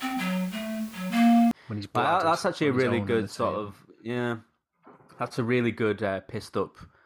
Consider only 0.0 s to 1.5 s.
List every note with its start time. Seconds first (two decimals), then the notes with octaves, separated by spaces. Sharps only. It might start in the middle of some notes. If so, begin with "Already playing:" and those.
0.01 C4
0.18 F#3
0.52 A3
0.94 F#3
1.11 A#3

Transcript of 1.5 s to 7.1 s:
when he's bladdered that's actually a really good sort of yeah. That's a really good uh, pissed up,